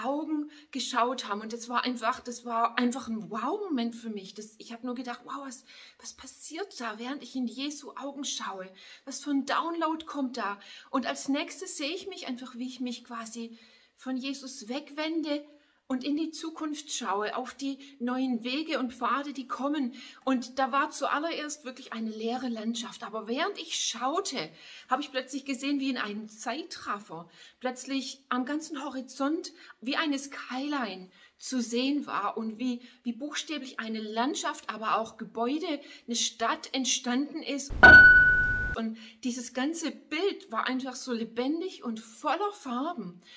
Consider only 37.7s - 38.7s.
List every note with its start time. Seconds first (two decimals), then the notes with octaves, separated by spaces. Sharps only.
37.83 F#6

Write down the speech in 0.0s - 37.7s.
Augen geschaut haben. Und das war einfach, das war einfach ein Wow-Moment für mich. Das, ich habe nur gedacht, wow, was, was passiert da, während ich in Jesu Augen schaue? Was für ein Download kommt da? Und als nächstes sehe ich mich einfach, wie ich mich quasi von Jesus wegwende und in die Zukunft schaue, auf die neuen Wege und Pfade, die kommen. Und da war zuallererst wirklich eine leere Landschaft. Aber während ich schaute, habe ich plötzlich gesehen, wie in einem Zeitraffer, plötzlich am ganzen Horizont, wie eine Skyline, zu sehen war und wie, wie buchstäblich eine Landschaft, aber auch Gebäude, eine Stadt entstanden ist.